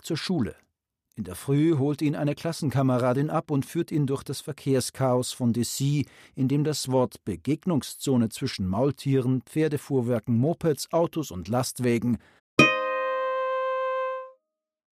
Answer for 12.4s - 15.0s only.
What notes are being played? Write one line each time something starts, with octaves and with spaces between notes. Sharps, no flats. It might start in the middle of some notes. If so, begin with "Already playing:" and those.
C5 D#5